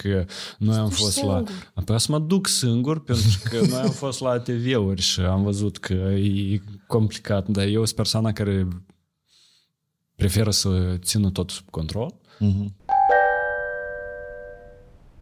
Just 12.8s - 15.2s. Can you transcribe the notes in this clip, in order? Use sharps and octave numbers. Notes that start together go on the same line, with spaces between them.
G5 G#5
B4 D5 F5 G6 A#6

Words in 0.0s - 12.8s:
că noi am fost singur. la... Apoi să mă duc singur, pentru că noi am fost la TV-uri și am văzut că e complicat, dar eu sunt persoana care preferă să țină tot sub control uh-huh.